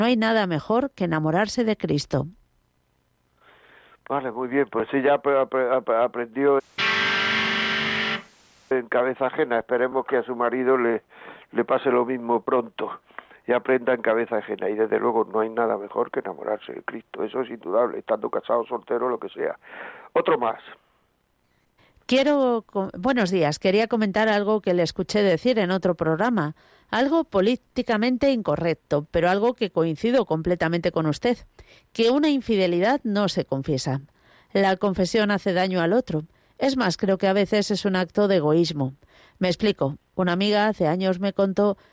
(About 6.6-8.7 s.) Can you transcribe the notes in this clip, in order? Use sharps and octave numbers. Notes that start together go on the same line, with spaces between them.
G3 A3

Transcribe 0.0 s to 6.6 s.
hay nada mejor que enamorarse de Cristo. Vale, muy bien, pues ella aprendió